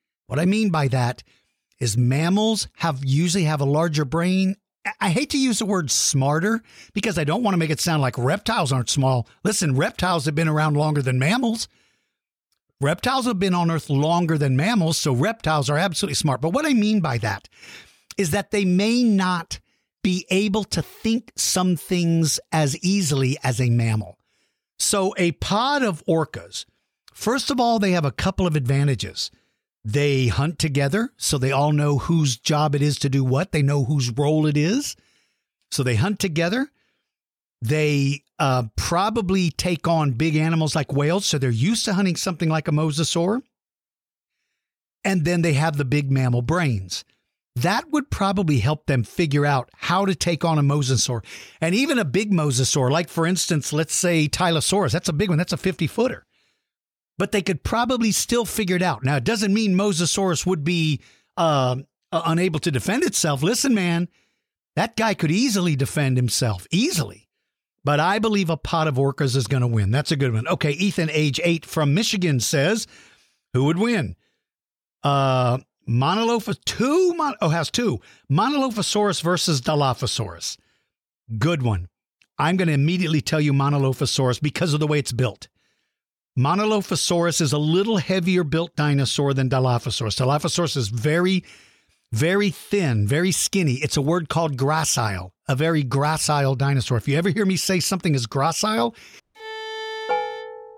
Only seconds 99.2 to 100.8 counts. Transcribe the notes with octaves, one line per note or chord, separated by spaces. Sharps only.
A4
B4 G#5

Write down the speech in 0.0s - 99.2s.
What I mean by that is mammals have usually have a larger brain I hate to use the word smarter because I don't want to make it sound like reptiles aren't small. Listen, reptiles have been around longer than mammals. Reptiles have been on Earth longer than mammals, so reptiles are absolutely smart. But what I mean by that is that they may not be able to think some things as easily as a mammal. So, a pod of orcas, first of all, they have a couple of advantages. They hunt together, so they all know whose job it is to do what. They know whose role it is. So, they hunt together. They uh, probably take on big animals like whales, so they're used to hunting something like a mosasaur. And then they have the big mammal brains. That would probably help them figure out how to take on a mosasaur. And even a big mosasaur, like for instance, let's say Tylosaurus, that's a big one, that's a 50 footer. But they could probably still figure it out. Now, it doesn't mean Mosasaurus would be uh, unable to defend itself. Listen, man, that guy could easily defend himself, easily. But I believe a pot of orcas is going to win. That's a good one. Okay, Ethan, age eight from Michigan says, who would win? Uh, Monoloph two mon- oh has two Monolophosaurus versus Dilophosaurus. Good one. I'm going to immediately tell you Monolophosaurus because of the way it's built. Monolophosaurus is a little heavier built dinosaur than Dilophosaurus. Dilophosaurus is very, very thin, very skinny. It's a word called gracile a very gracile dinosaur. If you ever hear me say something is gracile,